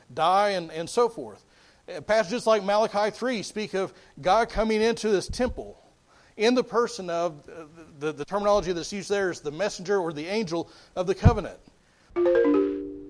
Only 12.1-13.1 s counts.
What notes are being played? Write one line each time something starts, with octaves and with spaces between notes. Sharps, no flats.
F4
C5
A#4
D4
G4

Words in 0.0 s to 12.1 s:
die and, and so forth. Passages like Malachi 3 speak of God coming into this temple in the person of uh, the, the terminology that's used there is the messenger or the angel of the covenant.